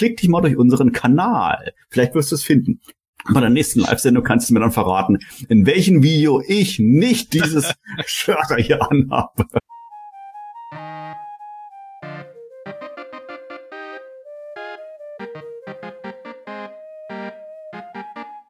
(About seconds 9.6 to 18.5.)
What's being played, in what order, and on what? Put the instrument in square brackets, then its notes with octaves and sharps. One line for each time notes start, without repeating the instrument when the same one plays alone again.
[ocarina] A#5
G#5
G5
G#5
A#5
[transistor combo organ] D3
[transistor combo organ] D#3 [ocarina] A#5
[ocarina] G#5
G#5
G5
[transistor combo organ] D3 F3 [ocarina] D#5
[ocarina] C5
A#4
C5
[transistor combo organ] D#3 G3 [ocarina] D5
[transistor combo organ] C4 D#4
[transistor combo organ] D4 F4 [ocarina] C5
[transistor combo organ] C4 D#4
D4 F4
D4 F4
D#4 G4
[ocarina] C5
D5
[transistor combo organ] F4 G#4 [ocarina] D#5
[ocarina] D#5
D5
[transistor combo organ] G3 A#3 [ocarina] A#4
[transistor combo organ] D#3
[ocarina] A#4
C5
[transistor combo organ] D#3 G3
F3 G#3
G3 A#3
A#3 D4
[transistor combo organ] G#3 C4 [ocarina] D#5
[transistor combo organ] G3 A#3
[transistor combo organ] F3 G#3 [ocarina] F5
[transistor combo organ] G3 A#3 [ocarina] G#5
[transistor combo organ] A#3 D4 [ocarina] G#5